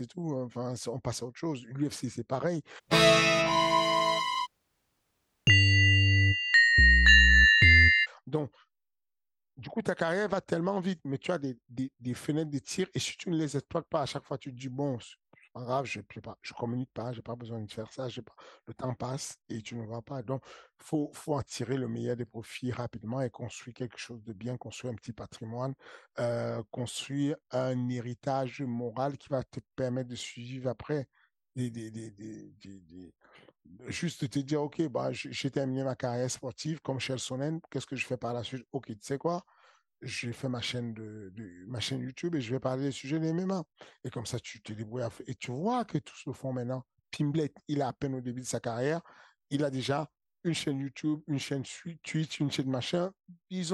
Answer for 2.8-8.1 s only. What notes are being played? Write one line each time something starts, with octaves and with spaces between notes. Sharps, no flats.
C#2 E3 A3 E4 E5 D#6
B5 C6
G2 B6 F7
A#6
B1
A6 F7
E2 C7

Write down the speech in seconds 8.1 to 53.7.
Donc, du coup, ta carrière va tellement vite, mais tu as des fenêtres de tir et si tu ne les exploites pas, à chaque fois, tu te dis, bon, pas grave, je ne je communique pas, j'ai pas besoin de faire ça, j'ai pas, le temps passe et tu ne vois pas. Donc, faut, faut en tirer le meilleur des profits rapidement et construire quelque chose de bien, construire un petit patrimoine, euh, construire un héritage moral qui va te permettre de suivre après. Des, des, des, des, juste te dire, OK, bah, j'ai terminé ma carrière sportive comme Sonnen, qu'est-ce que je fais par la suite? OK, tu sais quoi? J'ai fait ma chaîne de, ma chaîne YouTube et je vais parler des sujets des MMA. Et comme ça, tu te débrouilles Et tu vois que tous le font maintenant. Pimblet, il a à peine au début de sa carrière. Il a déjà une chaîne YouTube, une chaîne Twitch, une chaîne machin. Ils